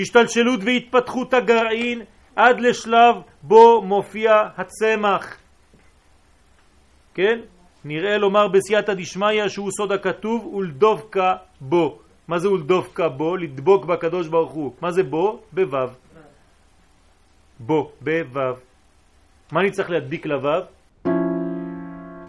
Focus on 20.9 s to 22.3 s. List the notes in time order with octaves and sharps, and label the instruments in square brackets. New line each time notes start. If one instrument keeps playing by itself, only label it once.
[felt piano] F3 C#4 E4